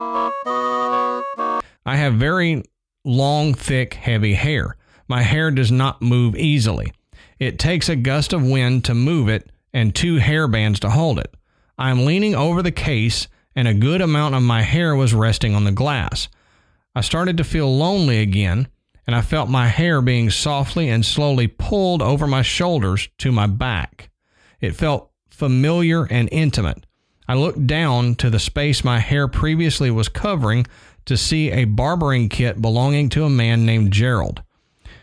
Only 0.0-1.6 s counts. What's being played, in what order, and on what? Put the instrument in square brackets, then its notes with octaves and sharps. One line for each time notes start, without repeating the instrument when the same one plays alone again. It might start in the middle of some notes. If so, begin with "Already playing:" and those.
Already playing: [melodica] A#3 E4
C#5
B3 F#4 D#5
C#5
A#3 D#4 F#4 C#5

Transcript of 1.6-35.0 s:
I have very long, thick, heavy hair. My hair does not move easily. It takes a gust of wind to move it and two hair bands to hold it. I am leaning over the case, and a good amount of my hair was resting on the glass. I started to feel lonely again, and I felt my hair being softly and slowly pulled over my shoulders to my back. It felt familiar and intimate. I looked down to the space my hair previously was covering to see a barbering kit belonging to a man named Gerald.